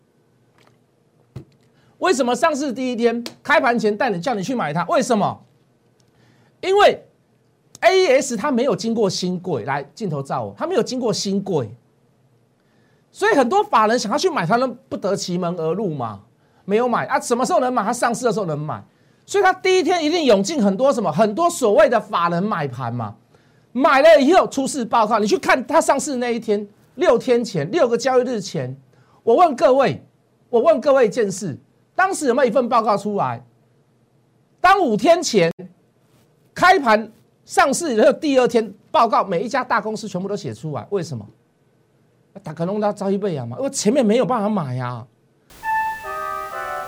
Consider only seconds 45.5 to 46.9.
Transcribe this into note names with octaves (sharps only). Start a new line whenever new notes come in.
A5
G4 D#5
F#4 C5 D5 E5 F#5 G5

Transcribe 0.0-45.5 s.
为什么上市第一天开盘前带你叫你去买它？为什么？因为 A S 它没有经过新贵来镜头照我，它没有经过新贵，所以很多法人想要去买它，都不得其门而入嘛，没有买啊。什么时候能买？它上市的时候能买，所以它第一天一定涌进很多什么很多所谓的法人买盘嘛。买了以后出示报告，你去看它上市那一天，六天前六个交易日前，我问各位，我问各位一件事。当时有没有一份报告出来？当五天前开盘上市以后，第二天报告每一家大公司全部都写出来，为什么？打可能他招一倍啊嘛，因为前面没有办法买呀，